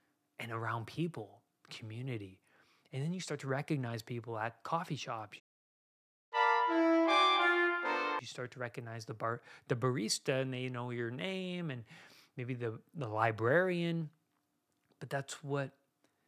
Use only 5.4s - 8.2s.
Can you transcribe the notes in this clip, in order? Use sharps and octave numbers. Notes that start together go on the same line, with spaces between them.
A#4 D5 F5 A5 B5
E4
F#4 D5 G5 G#5 C6 D6
F4
B3 D4 A4 A#4 C5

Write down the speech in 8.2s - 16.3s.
You start to recognize the bar, the barista, and they know your name, and maybe the the librarian. But that's what